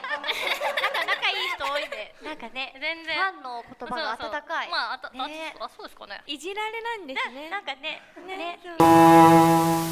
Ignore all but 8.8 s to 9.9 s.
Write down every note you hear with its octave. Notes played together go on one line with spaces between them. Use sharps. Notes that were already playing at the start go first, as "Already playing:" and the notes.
Already playing: E3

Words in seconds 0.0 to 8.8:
なんか仲いい人多いねなんかね全然。ファンの言葉が温かい。まああた、あね。あそうですかね。いじられなんですね。なんかね。ねそう。